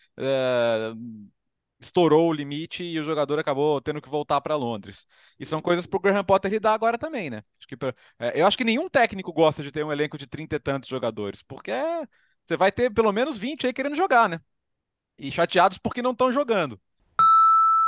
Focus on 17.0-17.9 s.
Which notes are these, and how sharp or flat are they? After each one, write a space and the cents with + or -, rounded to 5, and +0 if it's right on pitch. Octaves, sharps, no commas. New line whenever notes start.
E6 +0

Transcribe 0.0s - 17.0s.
é, estourou o limite e o jogador acabou tendo que voltar para Londres. E são coisas para o Graham Potter lidar agora também, né? Acho que, é, eu acho que nenhum técnico gosta de ter um elenco de 30 e tantos jogadores, porque você vai ter pelo menos 20 aí querendo jogar, né? E chateados porque não estão jogando.